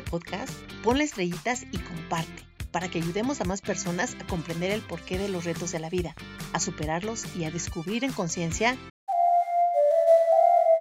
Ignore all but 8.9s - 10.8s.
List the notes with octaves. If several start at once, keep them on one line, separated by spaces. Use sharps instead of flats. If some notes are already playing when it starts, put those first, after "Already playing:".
G5
F5
D5
E5
E5
G5
F5
E5